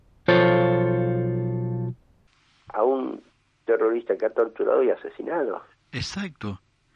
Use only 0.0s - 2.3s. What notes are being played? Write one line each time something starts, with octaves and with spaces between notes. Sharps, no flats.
B1 F3 F4 A4 C5 C#5